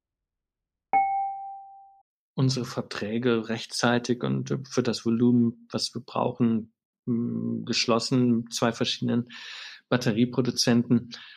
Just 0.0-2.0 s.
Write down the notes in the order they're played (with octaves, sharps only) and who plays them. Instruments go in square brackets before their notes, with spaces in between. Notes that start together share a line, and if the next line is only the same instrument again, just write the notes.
[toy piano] G5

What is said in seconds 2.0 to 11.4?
unsere Verträge rechtzeitig und für das Volumen, was wir brauchen, geschlossen, zwei verschiedenen Batterieproduzenten.